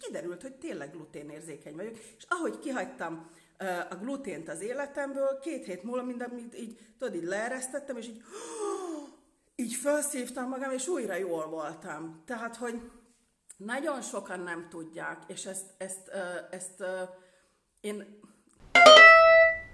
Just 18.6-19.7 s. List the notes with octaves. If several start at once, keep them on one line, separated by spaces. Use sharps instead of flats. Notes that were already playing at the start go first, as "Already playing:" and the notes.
F5
D#5
E5